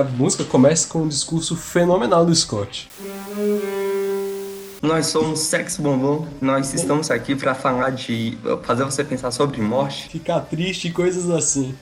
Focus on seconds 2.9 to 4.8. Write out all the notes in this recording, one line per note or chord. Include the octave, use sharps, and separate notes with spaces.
G3
G#3
G3